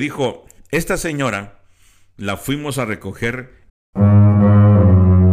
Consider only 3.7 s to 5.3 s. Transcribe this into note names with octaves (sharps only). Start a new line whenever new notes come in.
G#2
G#2
F#2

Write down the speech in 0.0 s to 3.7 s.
dijo, esta señora la fuimos a recoger